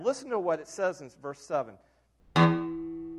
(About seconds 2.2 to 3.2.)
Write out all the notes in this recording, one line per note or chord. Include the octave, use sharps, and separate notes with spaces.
E2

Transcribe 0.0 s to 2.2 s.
Listen to what it says in verse 7.